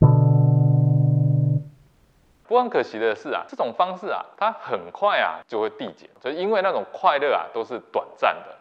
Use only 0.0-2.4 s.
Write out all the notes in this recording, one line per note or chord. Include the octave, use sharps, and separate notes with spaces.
B2 D3